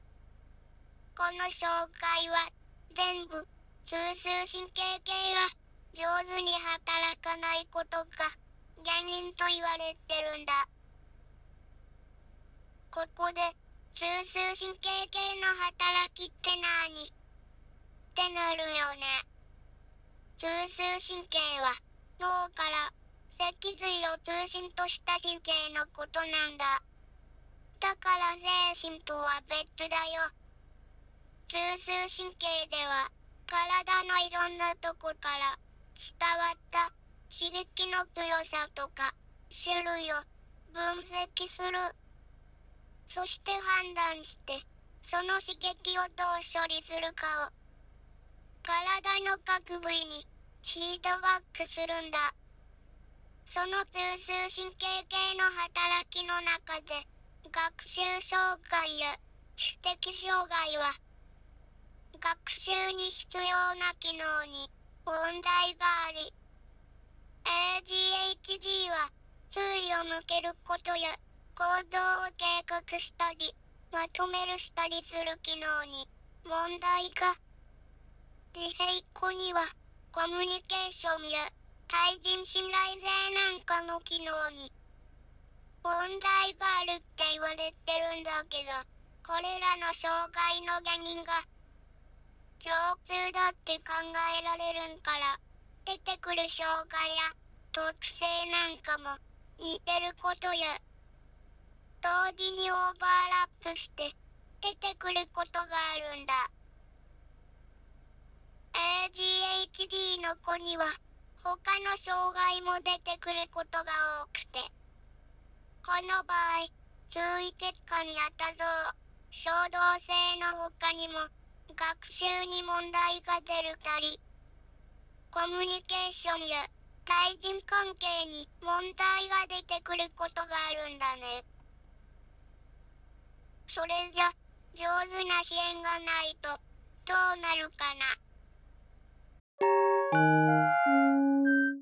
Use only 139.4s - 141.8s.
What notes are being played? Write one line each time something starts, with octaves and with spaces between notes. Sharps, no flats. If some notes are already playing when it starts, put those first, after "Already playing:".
G4 C#5 A#5
D#3 G#5 F#6
F5
C#4
G6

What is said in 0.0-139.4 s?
この障害は、全部、中枢神経系が、上手に働かないことが、原因と言われてるんだ。ここで、中枢神経系の働きって何？ってなるよね。中枢神経は、脳から脊髄を中心とした神経のことなんだ。だから精神とは別だよ。中枢神経では、体のいろんなとこから伝わった刺激の強さとか種類を分析する。そして判断して、その刺激をどう処理するかを、体の各部位にフィードバックするんだ。その中枢神経系の働きの中で、学習障害や知的障害は、学習に必要な機能に問題があり、ADHD は 注意を向けることや行動を計画したり、まとめるしたりする機能に問題が。自閉子にはコミュニケーションや対人信頼性なんかの機能に問題があるって言われてるんだけど、これらの障害の原因が共通だって考えられるんから、出てくる障害や特性なんかも似てることや、同時にオーバーラップして出てくることがあるんだ。ADHD の子には 他の障害も出てくることが多くて、この場合、注意欠陥や多動、衝動性の他にも学習に問題が出るたり、コミュニケーションや対人関係に問題が出てくることがあるんだね。それじゃ、上手な支援がないと、どうなるかな。